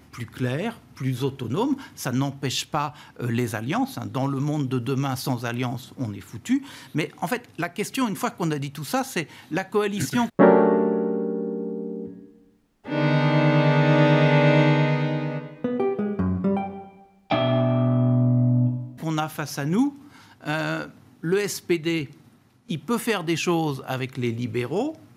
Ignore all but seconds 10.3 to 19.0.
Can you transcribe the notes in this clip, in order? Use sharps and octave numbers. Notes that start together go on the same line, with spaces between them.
F#3 A3 C#4 D4 G4 A#4
D3 D#3 B3 D4 D#4 G#4
B3
G4
G#3
F#2
G3
G5
B2 D4 E5 G5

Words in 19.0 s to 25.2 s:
qu'on a face à nous. Euh, le SPD, il peut faire des choses avec les libéraux,